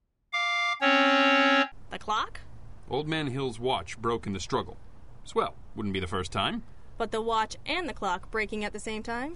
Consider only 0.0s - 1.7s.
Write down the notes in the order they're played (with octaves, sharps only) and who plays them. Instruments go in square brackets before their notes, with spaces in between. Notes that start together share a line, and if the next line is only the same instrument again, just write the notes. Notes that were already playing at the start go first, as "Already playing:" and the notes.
[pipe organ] F5 D6
C4 C#4 C#5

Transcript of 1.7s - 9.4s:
The clock? Old Man Hill's watch broke in the struggle. Swell, wouldn't be the first time. But the watch and the clock breaking at the same time?